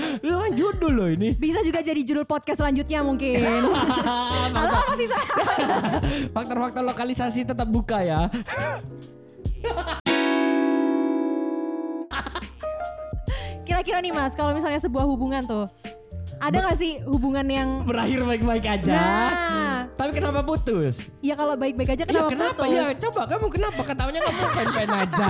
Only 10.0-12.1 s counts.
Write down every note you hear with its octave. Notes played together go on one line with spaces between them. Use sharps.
C#4 D#4 E4 F#4 B4 C#5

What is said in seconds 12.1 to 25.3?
Kira-kira nih Mas, kalau misalnya sebuah hubungan tuh ada nggak sih hubungan yang Berakhir baik-baik aja. Nah. Tapi kenapa putus? ya kalau baik-baik aja Iya kenapa, kenapa putus? ya? Coba kamu kenapa? Katanya kamu fan-fan aja.